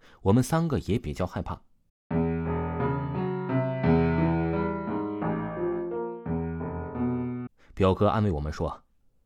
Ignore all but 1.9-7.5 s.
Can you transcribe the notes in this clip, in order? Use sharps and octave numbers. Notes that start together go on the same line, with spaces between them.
E2
E1
C#3
F#3
C3
E2
E3
G3
G#2
A1
F3
A#3
E2
F1
B2